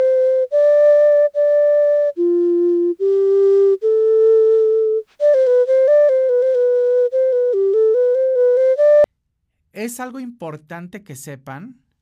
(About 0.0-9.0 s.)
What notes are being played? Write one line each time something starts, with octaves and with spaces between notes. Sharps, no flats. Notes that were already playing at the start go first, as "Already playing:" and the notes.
Already playing: C5
D5
D5
F4
G4
A4
D5
C5
B4
C5
D5
C5
B4
C5
B4
C5
B4
G4
A4
B4
C5
B4
C5
D5